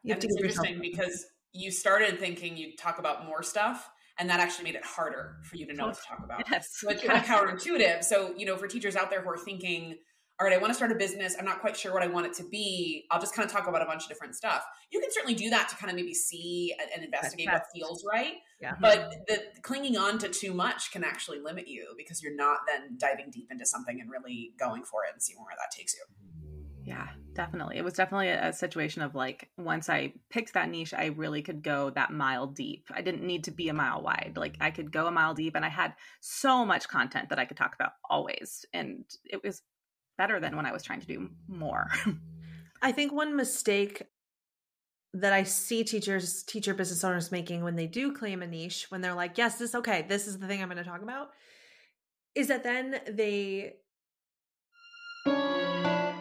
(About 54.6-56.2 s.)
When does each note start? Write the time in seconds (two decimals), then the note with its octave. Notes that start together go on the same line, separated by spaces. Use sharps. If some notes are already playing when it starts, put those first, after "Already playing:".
54.71 F6
55.26 F3 C#4 D4 C#5 B5
55.85 D4 E4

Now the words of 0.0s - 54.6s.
You have and to it's interesting because you started thinking you'd talk about more stuff and that actually made it harder for you to know what to talk about. Yes. So it's kind of counterintuitive. So, you know, for teachers out there who are thinking, all right, I want to start a business. I'm not quite sure what I want it to be. I'll just kind of talk about a bunch of different stuff. You can certainly do that to kind of maybe see and, investigate what feels right. Yeah. But the clinging on to too much can actually limit you because you're not then diving deep into something and really going for it and seeing where that takes you. Yeah, definitely. It was definitely a, a, situation of like once I picked that niche, I really could go that mile deep. I didn't need to be a mile wide. Like I could go a mile deep and I had so much content that I could talk about always. And it was better than when I was trying to do more. I think one mistake that I see teachers, teacher business owners making when they do claim a niche, when they're like, yes, this is okay, this is the thing I'm going to talk about, is that then they